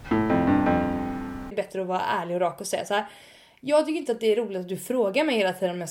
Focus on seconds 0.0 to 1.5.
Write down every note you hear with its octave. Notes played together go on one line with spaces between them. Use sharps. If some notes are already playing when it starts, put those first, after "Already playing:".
A2
F2
G2
F2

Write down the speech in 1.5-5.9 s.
bättre att vara ärlig och rak och säga så här. Jag tycker inte att det är roligt att du frågar mig hela tiden om jag